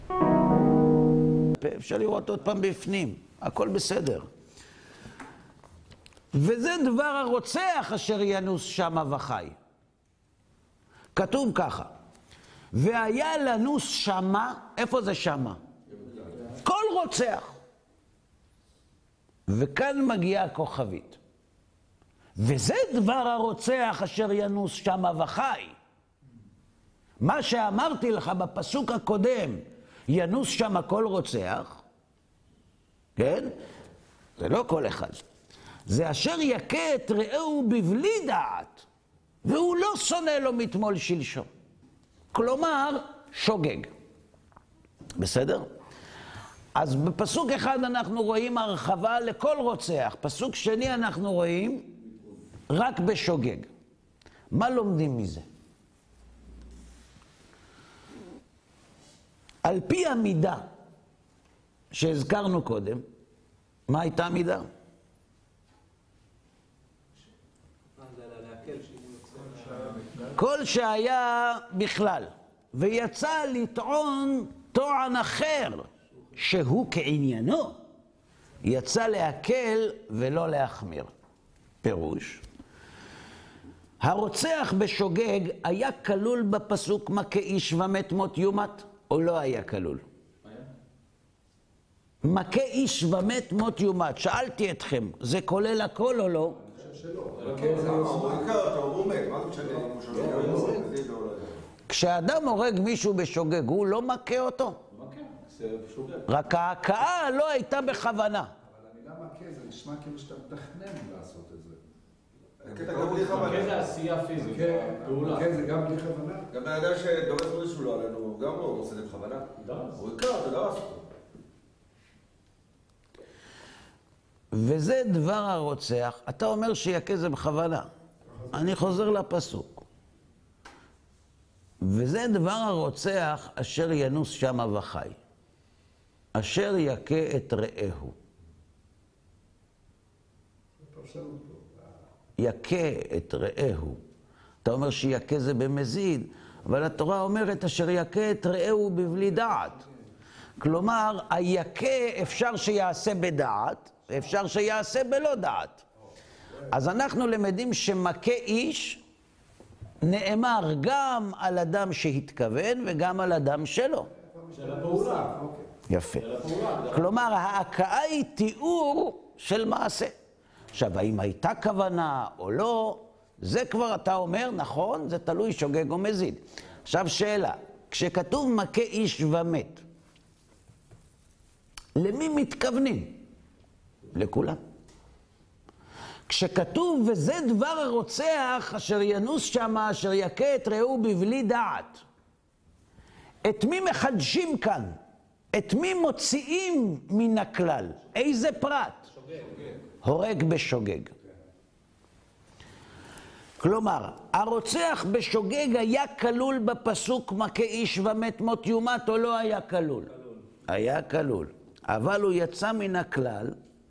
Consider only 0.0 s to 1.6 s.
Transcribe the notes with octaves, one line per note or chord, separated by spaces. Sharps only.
F#4
D#3 F#3 B3 D#4 E4
D#3 G#3 B3